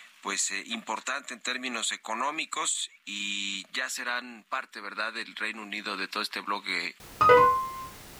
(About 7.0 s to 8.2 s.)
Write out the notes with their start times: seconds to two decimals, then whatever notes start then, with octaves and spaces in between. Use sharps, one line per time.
7.21 D#6
7.29 B4
7.37 C6